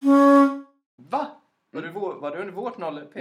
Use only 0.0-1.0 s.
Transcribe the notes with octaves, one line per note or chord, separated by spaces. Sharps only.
C#4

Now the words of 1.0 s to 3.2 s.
Va? Var du, var du under vårt 0 P?